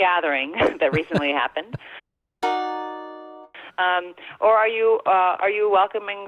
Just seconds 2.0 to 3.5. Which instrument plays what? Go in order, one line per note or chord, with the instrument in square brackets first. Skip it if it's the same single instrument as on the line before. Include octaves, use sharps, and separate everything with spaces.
[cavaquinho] D#4 F#4 A#4 D5